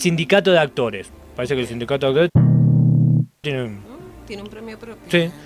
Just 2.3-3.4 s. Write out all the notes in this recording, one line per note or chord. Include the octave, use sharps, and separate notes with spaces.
B2 D#3 G3 A#3